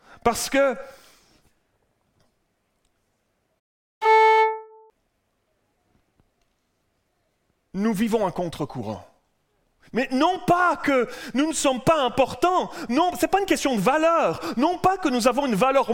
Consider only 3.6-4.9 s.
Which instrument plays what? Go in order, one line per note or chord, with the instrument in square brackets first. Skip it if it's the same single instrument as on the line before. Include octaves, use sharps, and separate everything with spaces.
[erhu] A4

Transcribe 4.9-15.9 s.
nous vivons un contre-courant. Mais non pas que nous ne sommes pas importants, non, c'est pas une question de valeur, non pas que nous avons une valeur